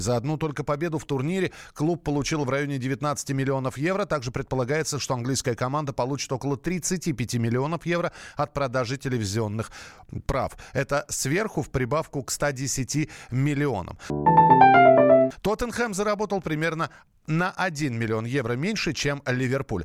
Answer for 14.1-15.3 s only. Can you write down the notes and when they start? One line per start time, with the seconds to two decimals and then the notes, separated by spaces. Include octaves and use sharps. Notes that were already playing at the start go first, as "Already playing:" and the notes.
Already playing: D2
14.26 E3 A5
14.37 A5
14.49 C3 A5
14.61 G5
14.74 C3 F5
14.85 E5
14.97 C3 D5
15.09 E5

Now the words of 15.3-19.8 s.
Тоттенхэм заработал примерно на 1 миллион евро меньше, чем Ливерпуль.